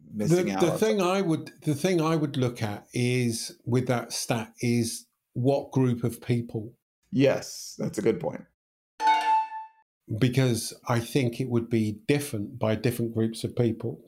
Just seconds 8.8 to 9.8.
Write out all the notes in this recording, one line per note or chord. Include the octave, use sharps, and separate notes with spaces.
A5
F#5
F5
A5